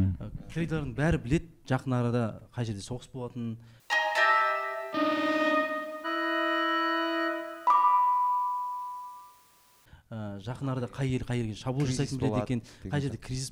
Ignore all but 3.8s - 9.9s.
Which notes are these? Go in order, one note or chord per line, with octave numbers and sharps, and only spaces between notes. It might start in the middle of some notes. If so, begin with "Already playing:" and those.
D#5 G#5 A#5
G4 D#5 E5 A5
D4 D#4 D#5
E4 D#5 F#6
B5 D6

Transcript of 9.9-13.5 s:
ә, жақын арада қай ел қай жерге шабуыл жасайтынын біледі екен деген қай жерде кризис